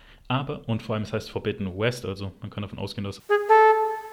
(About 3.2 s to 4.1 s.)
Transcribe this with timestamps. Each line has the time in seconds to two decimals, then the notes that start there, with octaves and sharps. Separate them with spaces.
3.29 G#4
3.49 A4